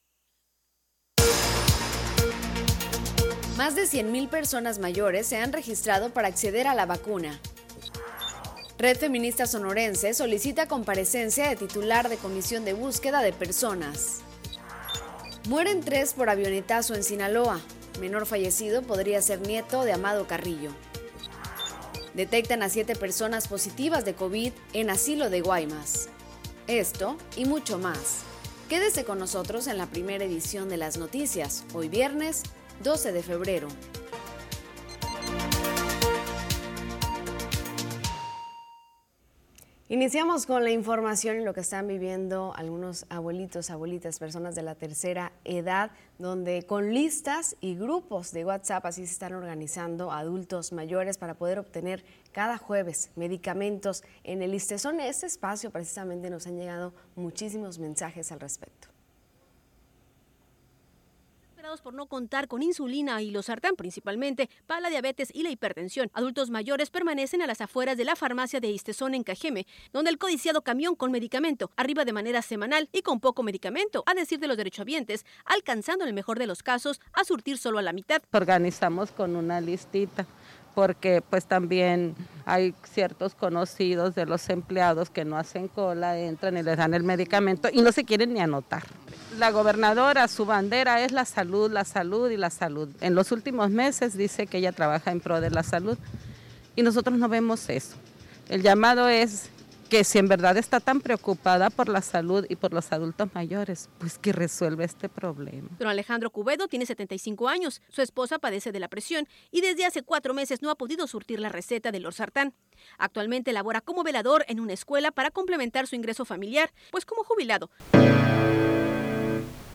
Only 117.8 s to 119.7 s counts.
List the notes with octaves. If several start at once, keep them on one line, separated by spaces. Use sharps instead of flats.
A2 C#3 B3 D4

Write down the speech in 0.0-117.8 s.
Más de 100.000 personas mayores se han registrado para acceder a la vacuna. Red Feminista Sonorense solicita comparecencia de titular de Comisión de Búsqueda de Personas. Mueren tres por avionetazo en Sinaloa. Menor fallecido podría ser nieto de Amado Carrillo. Detectan a siete personas positivas de COVID en asilo de Guaymas. Esto y mucho más. Quédese con nosotros en la primera edición de las noticias, hoy viernes 12 de febrero. Iniciamos con la información en lo que están viviendo algunos abuelitos, abuelitas, personas de la tercera edad, donde con listas y grupos de WhatsApp así se están organizando adultos mayores para poder obtener cada jueves medicamentos en el Listezón. Este espacio precisamente nos han llegado muchísimos mensajes al respecto por no contar con insulina y los sartán principalmente para la diabetes y la hipertensión. Adultos mayores permanecen a las afueras de la farmacia de Istezón en Cajeme, donde el codiciado camión con medicamento arriba de manera semanal y con poco medicamento, a decir de los derechohabientes, alcanzando en el mejor de los casos a surtir solo a la mitad. Organizamos con una listita porque pues también hay ciertos conocidos de los empleados que no hacen cola, entran y les dan el medicamento y no se quieren ni anotar. La gobernadora, su bandera es la salud, la salud y la salud. En los últimos meses dice que ella trabaja en pro de la salud y nosotros no vemos eso. El llamado es que si en verdad está tan preocupada por la salud y por los adultos mayores, pues que resuelva este problema. Don Alejandro Cubedo tiene 75 años, su esposa padece de la presión y desde hace cuatro meses no ha podido surtir la receta del Lorsartán. Actualmente labora como velador en una escuela para complementar su ingreso familiar, pues como jubilado